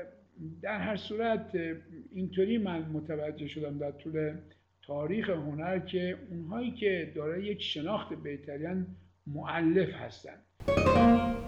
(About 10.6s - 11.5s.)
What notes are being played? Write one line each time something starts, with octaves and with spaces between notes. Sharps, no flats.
C#5
D#5
C5
A#3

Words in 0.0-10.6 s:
در هر صورت اینطوری من متوجه شدم در طول تاریخ هنر که اونهایی که داره یک شناخت بهترین معلف هستن.